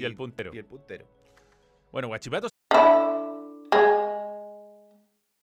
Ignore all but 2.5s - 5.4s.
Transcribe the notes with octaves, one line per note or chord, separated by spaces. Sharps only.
D3 E4
G#3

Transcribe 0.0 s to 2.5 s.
Y el puntero. Y el puntero. Bueno, Guachipato